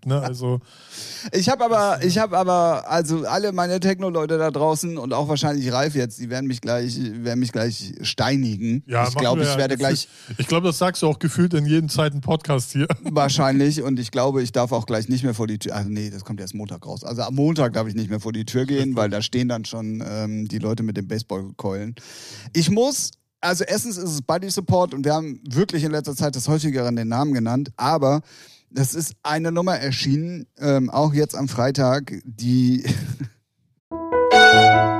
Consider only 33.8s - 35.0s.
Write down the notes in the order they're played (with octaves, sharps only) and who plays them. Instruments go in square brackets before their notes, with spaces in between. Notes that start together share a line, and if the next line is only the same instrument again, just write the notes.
[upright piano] E4
B4
[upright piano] A3 [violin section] F#5
[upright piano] A2
E4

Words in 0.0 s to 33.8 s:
Ne? Also Ich habe aber, ich habe aber, also alle meine Techno-Leute da draußen und auch wahrscheinlich Ralf jetzt, die werden mich gleich, werden mich gleich steinigen. ja, ich glaube, ich ja werde gleich Ich glaube, das sagst du auch gefühlt in jedem zweiten Podcast hier. wahrscheinlich und ich glaube, ich darf auch gleich nicht mehr vor die Tür. Ach nee, das kommt erst Montag raus. Also am Montag darf ich nicht mehr vor die Tür gehen, weil da stehen dann schon ähm, die Leute mit den Baseballkeulen. Ich muss, also erstens ist es Buddy Support und wir haben wirklich in letzter Zeit das häufigere den Namen genannt, aber Das ist eine Nummer erschienen, ähm, auch jetzt am Freitag, die,